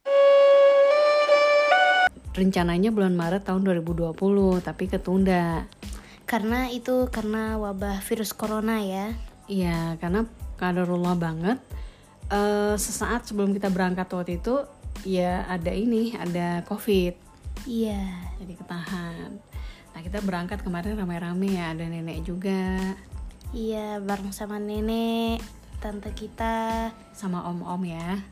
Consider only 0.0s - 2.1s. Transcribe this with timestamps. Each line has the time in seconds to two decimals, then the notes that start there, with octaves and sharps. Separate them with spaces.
0.09 C#5
0.90 D5
1.31 D5
1.72 F#5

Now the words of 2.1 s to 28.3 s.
rencananya bulan Maret tahun 2020, tapi ketunda. Karena itu karena wabah virus corona ya. Iya, karena kadarullah banget. Uh, sesaat sebelum kita berangkat waktu itu, ya ada ini, ada COVID. Iya. Jadi ketahan. Nah kita berangkat kemarin ramai-ramai ya, ada nenek juga. Iya, bareng sama nenek tante kita sama om-om ya.